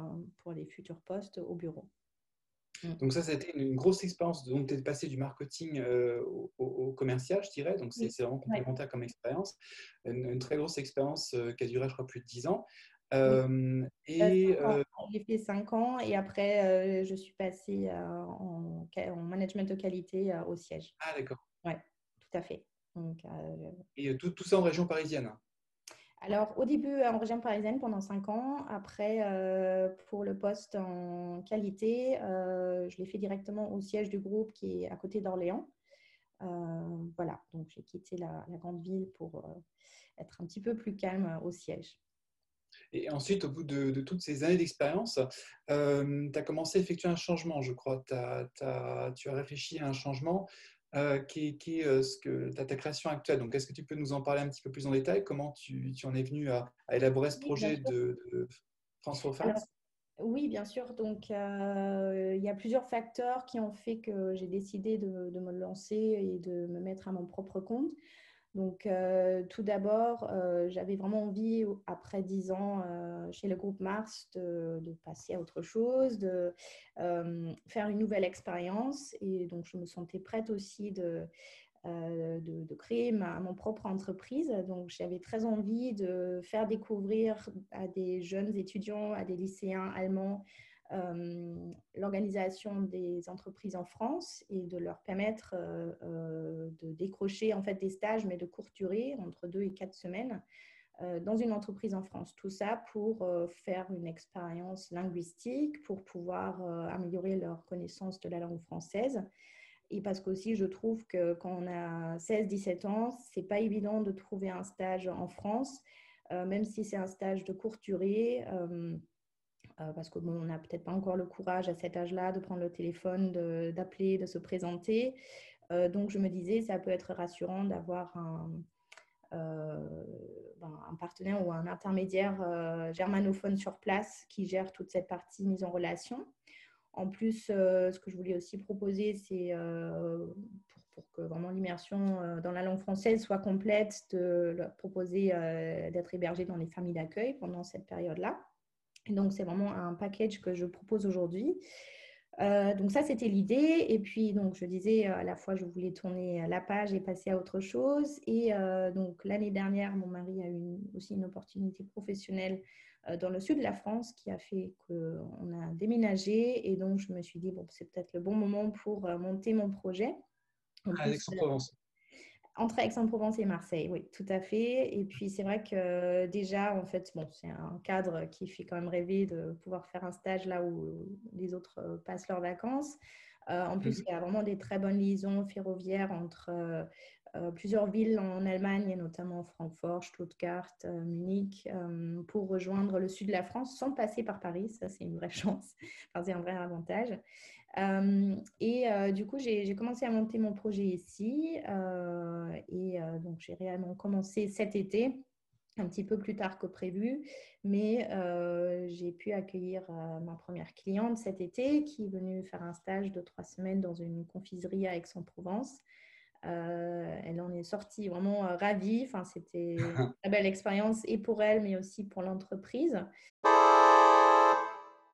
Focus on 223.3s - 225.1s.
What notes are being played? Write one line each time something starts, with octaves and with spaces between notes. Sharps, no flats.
E4 G#4 A4 C5 D5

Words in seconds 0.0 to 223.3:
pour les futurs postes au bureau. Mm. Donc ça, ça a été une grosse expérience. Donc, tu es passé du marketing euh, au, commercial, je dirais. Donc, c'est vraiment complémentaire comme expérience. Une, très grosse expérience euh, qui a duré, je crois, plus de 10 ans. Euh, et J'ai fait 5 ans et après, je suis passée en, en, management de qualité au siège. Ah, d'accord. Oui, tout à fait. Et tout, tout ça en région parisienne alors, au début, en région parisienne pendant cinq ans. Après, euh, pour le poste en qualité, euh, je l'ai fait directement au siège du groupe qui est à côté d'Orléans. Euh, voilà, donc j'ai quitté la, grande ville pour être un petit peu plus calme au siège. Et ensuite, au bout de, toutes ces années d'expérience, tu as commencé à effectuer un changement, je crois. tu as réfléchi à un changement euh, qui, est euh, ce que, ta, ta, création actuelle. Donc, est-ce que tu peux nous en parler un petit peu plus en détail? Comment tu, en es venu à, élaborer ce projet de, de, France for Oui, bien sûr. Donc, euh, il y a plusieurs facteurs qui ont fait que j'ai décidé de, de, me lancer et de me mettre à mon propre compte. Donc, euh, tout d'abord, euh, j'avais vraiment envie, après dix ans euh, chez le groupe Mars, de, passer à autre chose, de faire une nouvelle expérience. Et donc, je me sentais prête aussi de, de, créer ma, mon propre entreprise. Donc, j'avais très envie de faire découvrir à des jeunes étudiants, à des lycéens allemands, euh, l'organisation des entreprises en France et de leur permettre euh, euh, de décrocher en fait des stages, mais de courte durée, entre deux et quatre semaines, dans une entreprise en France. Tout ça pour faire une expérience linguistique, pour pouvoir améliorer leur connaissance de la langue française. Et parce qu'aussi, je trouve que quand on a 16-17 ans, c'est pas évident de trouver un stage en France, même si c'est un stage de courte durée. Euh, parce qu'on n'a peut-être pas encore le courage à cet âge-là de prendre le téléphone, d'appeler, de, se présenter. Euh, donc, je me disais, ça peut être rassurant d'avoir un, euh, ben, partenaire ou un intermédiaire germanophone sur place qui gère toute cette partie mise en relation. En plus, ce que je voulais aussi proposer, c'est pour, pour, que vraiment l'immersion dans la langue française soit complète, de leur proposer d'être hébergé dans les familles d'accueil pendant cette période-là donc, c'est vraiment un package que je propose aujourd'hui. Euh, donc ça, c'était l'idée. Et puis, donc, je disais, à la fois, je voulais tourner la page et passer à autre chose. Et euh, donc, l'année dernière, mon mari a eu aussi une opportunité professionnelle euh, dans le sud de la France qui a fait qu'on a déménagé. Et donc, je me suis dit, bon, c'est peut-être le bon moment pour monter mon projet. Entre Aix-en-Provence et Marseille, oui, tout à fait. Et puis c'est vrai que déjà, en fait, c'est un cadre qui fait quand même rêver de pouvoir faire un stage là où les autres euh, passent leurs vacances. Euh, en plus, mhm. il y a vraiment des très bonnes liaisons ferroviaires entre euh, euh, plusieurs villes en Allemagne, notamment Francfort, Stuttgart, Munich, pour rejoindre le sud de la France sans passer par Paris. Ça, c'est une vraie chance. Enfin, c'est un vrai avantage. et du coup, j'ai commencé à monter mon projet ici. et donc, j'ai réellement commencé cet été un petit peu plus tard que prévu, mais j'ai pu accueillir ma première cliente cet été qui est venue faire un stage de trois semaines dans une confiserie à Aix-en-Provence. Euh, elle en est sortie vraiment euh, ravie. Enfin, c'était une très belle expérience et pour elle, mais aussi pour l'entreprise.